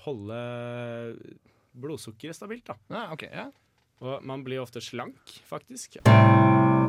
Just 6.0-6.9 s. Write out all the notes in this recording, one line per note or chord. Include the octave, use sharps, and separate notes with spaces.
A2 C3 G3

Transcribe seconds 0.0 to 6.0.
Holde blodsukkeret stabilt. da. Ja, ok, ja. Og man blir ofte slank, faktisk,